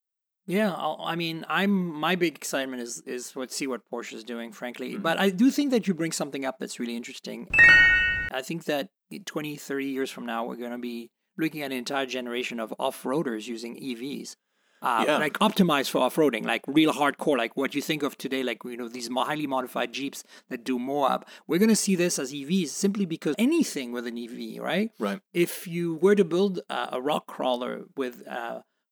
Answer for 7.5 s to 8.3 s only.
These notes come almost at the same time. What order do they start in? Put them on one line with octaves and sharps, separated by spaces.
E7 A#6 C#7 F#6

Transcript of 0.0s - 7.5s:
Yeah. I'll, I mean, I'm my big excitement is is what see what Porsche is doing, frankly. Mm-hmm. But I do think that you bring something up that's really interesting.